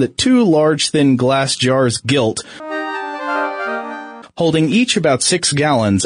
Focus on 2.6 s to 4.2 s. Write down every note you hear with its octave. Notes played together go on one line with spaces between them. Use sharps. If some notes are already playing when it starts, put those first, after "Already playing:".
Already playing: D#4
G4 A#5
G4
A5
D4
D5
D4 C5
F5
G4 D#5
D5
G4
F5
A#3 D#5
D4
G5
A#3